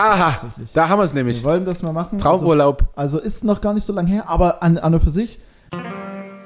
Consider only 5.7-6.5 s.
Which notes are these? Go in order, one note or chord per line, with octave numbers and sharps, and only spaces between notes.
F3
B3
A#3
G3